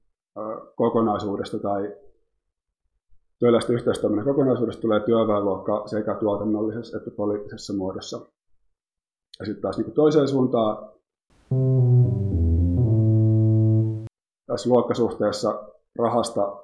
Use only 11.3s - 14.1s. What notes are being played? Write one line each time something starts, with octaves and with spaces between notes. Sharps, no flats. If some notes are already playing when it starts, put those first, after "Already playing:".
C3
B2
G2
E2
F2
B2
A2